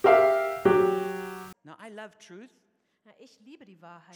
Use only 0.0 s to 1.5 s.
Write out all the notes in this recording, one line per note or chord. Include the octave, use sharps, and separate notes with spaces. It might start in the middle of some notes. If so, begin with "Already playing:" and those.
G4 A#4 E5 F5
F#3 G4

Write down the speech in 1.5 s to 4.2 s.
Now, I love truth. Ja, ich liebe die Wahrheit.